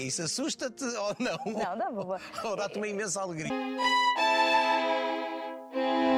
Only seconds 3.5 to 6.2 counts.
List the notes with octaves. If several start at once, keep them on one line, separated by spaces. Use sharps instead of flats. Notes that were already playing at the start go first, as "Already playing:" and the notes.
Already playing: C4 G#4
B5
C4 E4 G#4 A5
C4 E4 G#4